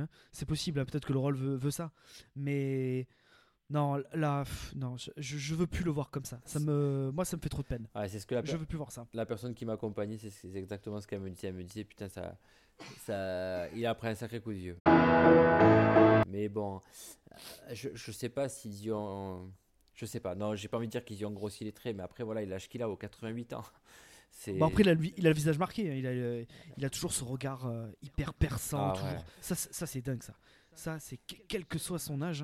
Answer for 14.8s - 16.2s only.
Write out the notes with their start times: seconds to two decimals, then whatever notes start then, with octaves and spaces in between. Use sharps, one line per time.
14.86 F#1 E2 E3 B3 E4
15.22 F#1 E2 E3 B3 E4
15.59 A1 A2 A3 E4
15.96 A2 A3 E4